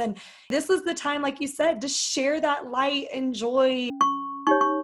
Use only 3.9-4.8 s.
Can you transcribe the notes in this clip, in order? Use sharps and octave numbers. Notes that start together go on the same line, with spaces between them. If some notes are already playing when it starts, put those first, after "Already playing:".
Already playing: C#4
C#6
D#4 G4 C#5 C#6
C#6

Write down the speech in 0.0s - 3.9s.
And this is the time, like you said, to share that light and joy.